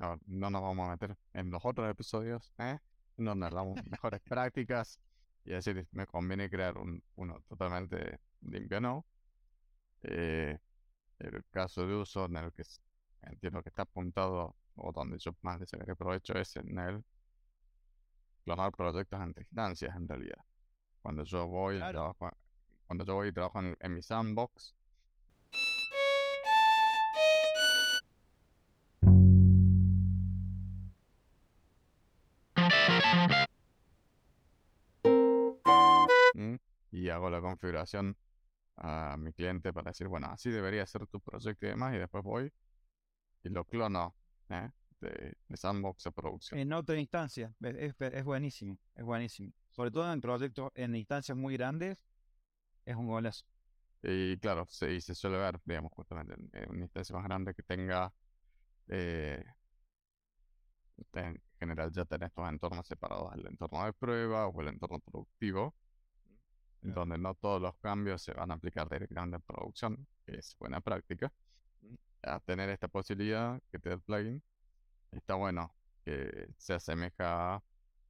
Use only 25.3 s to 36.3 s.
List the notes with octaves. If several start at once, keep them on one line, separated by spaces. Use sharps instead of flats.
E6
C#5
A5
D#5
F#6
F#1 F#2
F3
D5 E5
F3 A#4
C#5 A5
F3
C#2 F5
C4 A#4
E2 D4 F#5 C6
B4